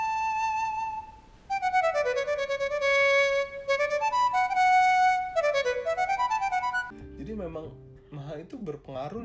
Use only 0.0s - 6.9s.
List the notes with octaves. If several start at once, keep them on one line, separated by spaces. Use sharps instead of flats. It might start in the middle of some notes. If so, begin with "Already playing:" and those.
Already playing: A5
G5
F#5
F#5
E5
D5
B4
C#5
D5
C#5
C#5
C#5
D5
C#5
C#5
D5
D5
A5
B5
F#5
G5
F#5
E5
D5
C#5
B4
E5
F#5
G5
B5
A5
G5
F#5
B5
F#6